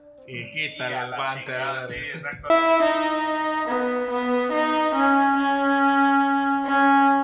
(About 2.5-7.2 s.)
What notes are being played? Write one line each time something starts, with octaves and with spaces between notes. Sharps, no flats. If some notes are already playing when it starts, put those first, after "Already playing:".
Already playing: E4
D#4
B3
B3
D#4
C#4
C#4
C#4